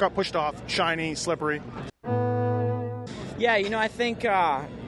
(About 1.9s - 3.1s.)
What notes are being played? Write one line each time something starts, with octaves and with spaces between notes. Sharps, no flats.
A2 B3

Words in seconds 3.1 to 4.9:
Yeah, you know, I think uh,